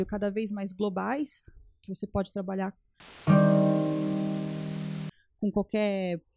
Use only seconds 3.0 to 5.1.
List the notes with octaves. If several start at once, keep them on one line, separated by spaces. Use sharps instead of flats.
D#3 G3 C4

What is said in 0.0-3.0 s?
cada vez mais globais, que você pode trabalhar